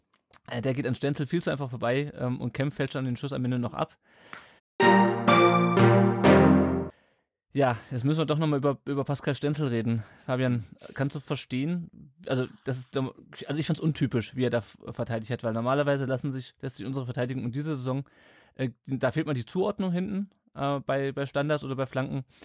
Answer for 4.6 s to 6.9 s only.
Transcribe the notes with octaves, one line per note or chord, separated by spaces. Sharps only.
A#2 G3 A#5
A#2 F3 D6
A#2 G3
F2 C3 D#3 G3